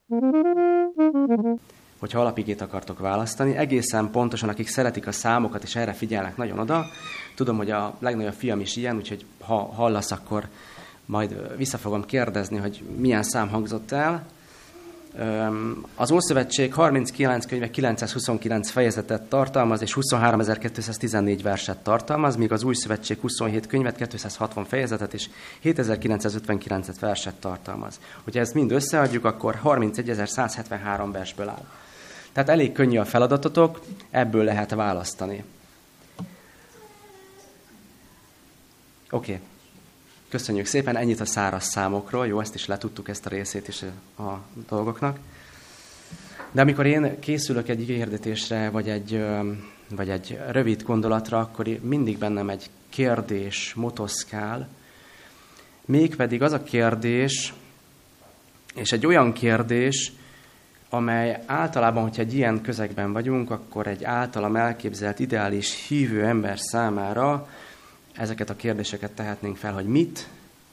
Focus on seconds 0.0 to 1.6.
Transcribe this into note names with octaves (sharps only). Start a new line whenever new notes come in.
A#3
C4
D#4
F4
F4
D#4
C#4
A#3
G#3
A#3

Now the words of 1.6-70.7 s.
hogyha alapigét akartok választani. Egészen pontosan, akik szeretik a számokat, és erre figyelnek nagyon oda. Tudom, hogy a legnagyobb fiam is ilyen, úgyhogy ha hallasz, akkor majd vissza fogom kérdezni, hogy milyen szám hangzott el. Az Ószövetség 39 könyve 929 fejezetet tartalmaz, és 23.214 verset tartalmaz, míg az Új Szövetség 27 könyvet, 260 fejezetet és 7959 verset tartalmaz. Hogyha ezt mind összeadjuk, akkor 31.173 versből áll. Tehát elég könnyű a feladatotok, ebből lehet választani. Oké. Okay. Köszönjük szépen, ennyit a száraz számokról. Jó, ezt is letudtuk, ezt a részét is a dolgoknak. De amikor én készülök egy hirdetésre, vagy egy, vagy egy rövid gondolatra, akkor mindig bennem egy kérdés motoszkál, mégpedig az a kérdés, és egy olyan kérdés, amely általában, hogyha egy ilyen közegben vagyunk, akkor egy általam elképzelt ideális hívő ember számára ezeket a kérdéseket tehetnénk fel, hogy mit,